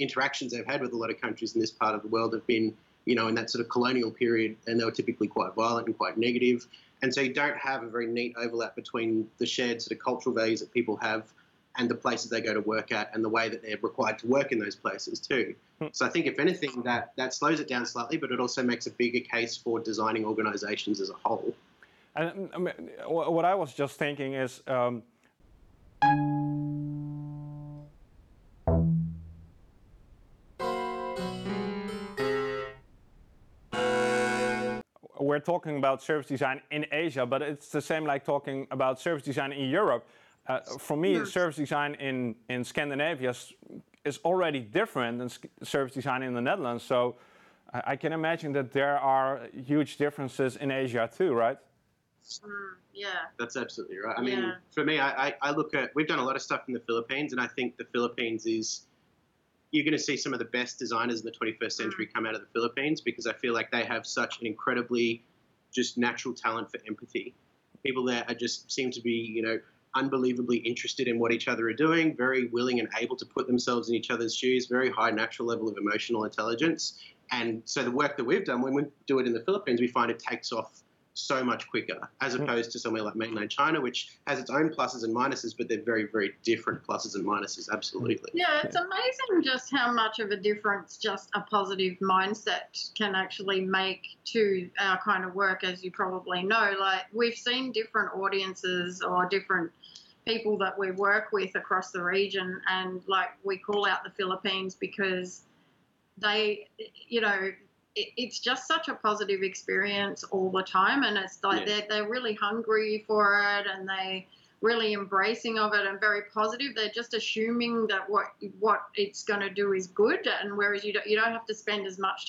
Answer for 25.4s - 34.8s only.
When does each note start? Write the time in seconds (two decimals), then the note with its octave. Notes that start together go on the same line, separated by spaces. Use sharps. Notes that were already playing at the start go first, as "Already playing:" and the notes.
26.02 D3 G#5
28.67 E2
30.60 F#3 A#3 C5 B5 C6
31.16 B2 F#3 F#4
31.45 G3 G#3
31.88 A4
32.17 C3 G#4 A#6
33.73 B2 A3 E4 B4 F5